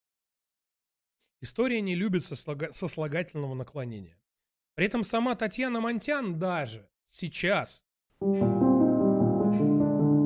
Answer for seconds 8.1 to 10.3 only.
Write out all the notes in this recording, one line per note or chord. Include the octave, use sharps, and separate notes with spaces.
G3
A#2
C4
D#4
G3
A#2
G#3
D3
D4
D3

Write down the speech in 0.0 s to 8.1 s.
История не любит сослага- сослагательного наклонения. При этом сама Татьяна Монтян даже сейчас